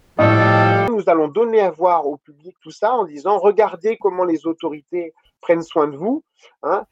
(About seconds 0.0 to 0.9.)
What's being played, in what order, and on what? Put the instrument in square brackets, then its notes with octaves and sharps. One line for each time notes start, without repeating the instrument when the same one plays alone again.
[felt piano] A2 [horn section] F3 G3 [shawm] A4 [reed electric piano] D#5